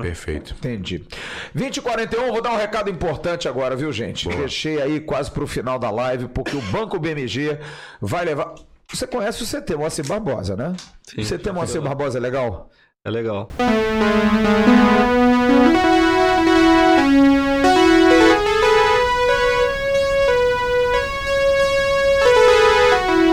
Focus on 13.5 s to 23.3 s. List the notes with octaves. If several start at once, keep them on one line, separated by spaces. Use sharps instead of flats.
B3
A3
G#3
A3
G#3
A3
G#3
B3
B3
C#4
E4
F#4
E4
F#4
E4
F#4
E4
F#4
E4
F#4
E4
C#4
F#4
E4
F#4
B4
A4
G#4
A4
B4
C#5
C#5
C#5
B4
C#5
C#5
C#5
A4
B4
A4
G#4
F#4
E4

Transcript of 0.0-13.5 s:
Perfeito. Entendi. 20 e 41, vou dar um recado importante agora, viu, gente? Boa. Deixei aí quase pro final da live, porque o Banco BMG vai levar. Você conhece o CT Moacir Barbosa, né? Sim, o CT Moacir Barbosa é legal? É legal.